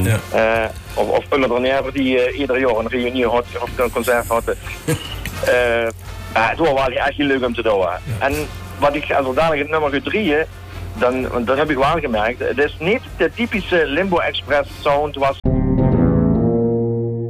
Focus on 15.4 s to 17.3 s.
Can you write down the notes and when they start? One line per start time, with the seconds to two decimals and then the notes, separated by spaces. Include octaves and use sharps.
15.45 D1 C3
15.78 F1 E2 C3
15.92 A1 E2
16.35 A#2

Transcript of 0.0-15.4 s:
Ja, Uh, of, of die ieder jaar een reunie had, of een concert maar het was wel echt heel leuk om te doen. En wat ik, als dadelijk het nummer drieën, dan, dat heb ik wel gemerkt, het is niet de typische Limbo Express sound zoals